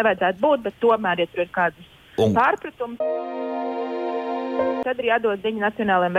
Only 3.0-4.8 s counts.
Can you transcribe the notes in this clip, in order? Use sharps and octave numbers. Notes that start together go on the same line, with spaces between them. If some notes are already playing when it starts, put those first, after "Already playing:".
Already playing: C4 F4 A#4 D#5
C5